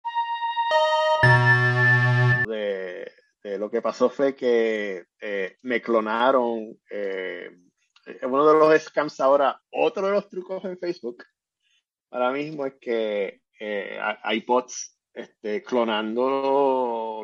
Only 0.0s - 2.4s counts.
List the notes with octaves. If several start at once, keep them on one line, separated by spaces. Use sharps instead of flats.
A#5
D#5
B2 A6